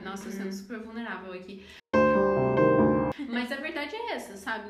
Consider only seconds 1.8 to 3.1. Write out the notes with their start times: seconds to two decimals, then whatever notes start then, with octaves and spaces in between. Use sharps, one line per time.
1.93 D2 C5
2.15 G3
2.36 C3
2.57 D#3 C5
2.78 D2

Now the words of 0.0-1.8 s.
Nossa, eu sendo super vulnerável aqui.